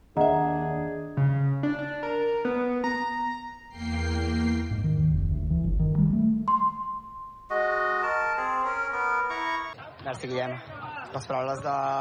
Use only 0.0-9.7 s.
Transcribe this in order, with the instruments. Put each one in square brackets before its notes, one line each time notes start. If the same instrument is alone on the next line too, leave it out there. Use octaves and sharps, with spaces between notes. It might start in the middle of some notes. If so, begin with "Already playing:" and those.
[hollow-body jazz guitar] D#2 E5 [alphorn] D4 [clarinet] G#4 [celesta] D#5 F#5 A#5
[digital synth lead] C#3
D4
D4
A#4
B3
A#5
[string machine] E2 A#3 G5 C7
[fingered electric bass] G#2
D#3
D#2
F1
D2
E3
G1
D#3
G3
A3
[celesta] C6
[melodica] G#3 F#4 D#5
A#4 A5
C4 G#4
C#4 A#4
B3 A#4
E4 A#5 C#6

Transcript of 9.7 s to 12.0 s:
Merci, Guillem. Les paraules de